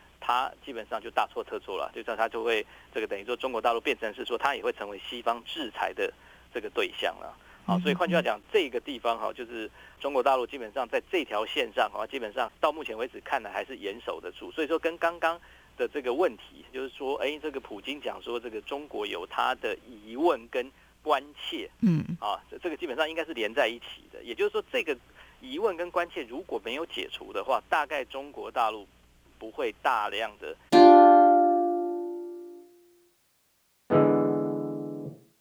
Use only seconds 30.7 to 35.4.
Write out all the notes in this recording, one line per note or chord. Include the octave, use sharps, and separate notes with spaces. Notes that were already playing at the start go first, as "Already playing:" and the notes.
D4 F4 G4
D3 E3 G#3 B3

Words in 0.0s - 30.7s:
他基本上就大错特错了，就像他就会这个等于说中国大陆变成是说他也会成为西方制裁的这个对象了。好，所以换句话讲，这个地方哈，就是中国大陆基本上在这条线上哈，基本上到目前为止看来还是严守得住。所以说，跟刚刚的这个问题，就是说，哎，这个普京讲说，这个中国有他的疑问跟关切，嗯，啊，这个基本上应该是连在一起的。也就是说，这个疑问跟关切如果没有解除的话，大概中国大陆不会大量的